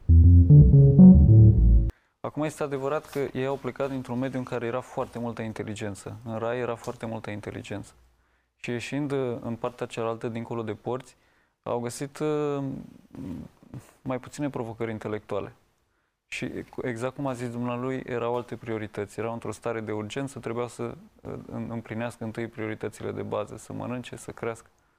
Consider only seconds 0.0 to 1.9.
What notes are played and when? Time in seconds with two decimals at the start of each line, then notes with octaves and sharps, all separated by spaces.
0.09 E2
0.24 F2
0.50 D3
0.62 B1
0.73 C#3
0.99 F#3
1.14 D2
1.28 A2
1.57 A1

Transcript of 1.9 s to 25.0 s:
Acum este adevărat că ei au plecat dintr-un mediu în care era foarte multă inteligență. În rai era foarte multă inteligență. Și ieșind uh, în partea cealaltă, dincolo de porți, au găsit uh, mai puține provocări intelectuale. Și exact cum a zis dumnealui, erau alte priorități. Erau într-o stare de urgență, trebuiau să împlinească întâi prioritățile de bază, să mănânce, să crească.